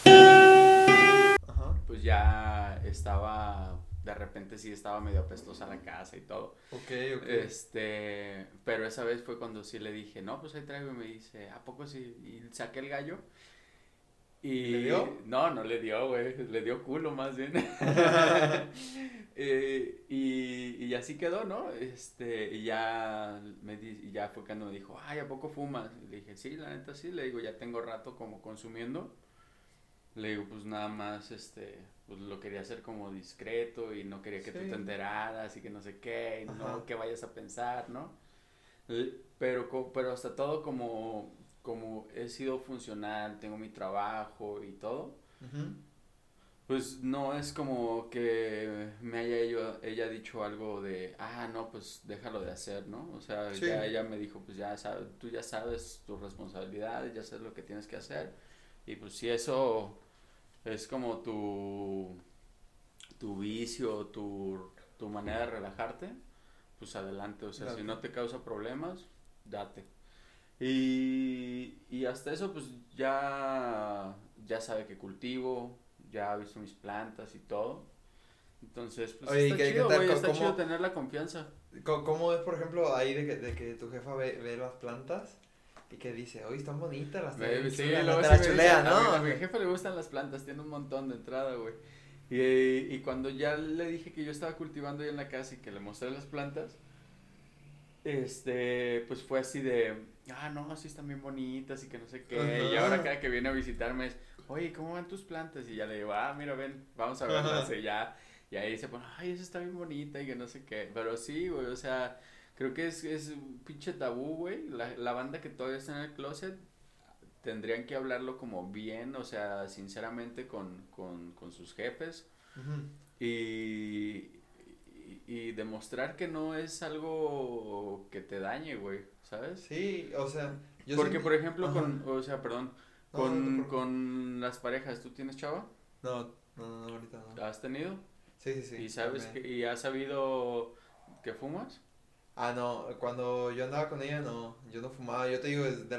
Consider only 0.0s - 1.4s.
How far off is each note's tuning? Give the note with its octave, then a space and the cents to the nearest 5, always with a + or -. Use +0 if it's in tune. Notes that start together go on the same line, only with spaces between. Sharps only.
G4 -45
G4 +35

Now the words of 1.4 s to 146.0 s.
pues ya estaba, de repente sí estaba medio apestosa la casa y todo. Ok, ok. Este, pero esa vez fue cuando sí le dije, no, pues ahí traigo y me dice, ¿a poco sí? Y saqué el gallo. Y ¿Le dio? No, no le dio, güey, le dio culo más bien. Eh, y, y así quedó, ¿no? Este, y ya me di, y ya fue cuando me dijo, ay, ¿a poco fumas? Y le dije, sí, la neta sí, le digo, ya tengo rato como consumiendo. Le digo, pues nada más, este, pues lo quería hacer como discreto y no quería que tú te enteraras y que no sé qué, y no que vayas a pensar, ¿no? L- Pero, pero hasta todo como, como he sido funcional, tengo mi trabajo y todo, pues no es como que me haya ello- ella dicho algo de, ah, no, pues déjalo de hacer, ¿no? O sea, Sí. ya ella me dijo, pues ya sabes, tú ya sabes tus responsabilidades, ya sabes lo que tienes que hacer. Y pues si eso es como tu, tu vicio, tu, tu manera de relajarte, pues adelante. O sea, si no te causa problemas, date. Y, y hasta eso, pues ya, ya sabe que cultivo, ya ha visto mis plantas y todo. Entonces, pues Oye, ¿y está qué chido, tal? güey, ¿Cómo- está chido tener la confianza. Co- ¿Cómo es, por ejemplo, ahí de que, de que tu jefa ve, ve las plantas y que dice, oye, están bonitas las te- sí, sí las me chulea, dice, a mi- ¿no? A mi, jefe le gustan las plantas, tiene un montón de entrada, güey. Y, y cuando ya le dije que yo estaba cultivando ahí en la casa y que le mostré las plantas, este, pues fue así de, ah, no, sí están bien bonitas y que no sé qué. Y ahora cada que viene a visitarme es, oye, ¿cómo van tus plantas? Y ya le digo, ah, mira, ven, vamos a verlas. Y ya, y ahí se pone, ay, esa está bien bonita y que no sé qué. Pero sí, güey, o sea, creo que es, es un pinche tabú, güey. La, la banda que todavía está en el closet tendrían que hablarlo como bien, o sea, sinceramente con, con, con sus jefes Ujú. y, y, y demostrar que no es algo que te dañe, güey, ¿sabes? Sí, o sea, yo Porque, por ejemplo, Ajá. con, o sea, perdón, No, no te con, con las parejas, ¿tú tienes chava? No, no, no, ahorita no. ¿Has tenido? Sí, sí, sí. ¿Y sabes también. que, y has sabido que fumas? Ah, no, cuando yo andaba con ella, no, yo no fumaba, yo te digo desde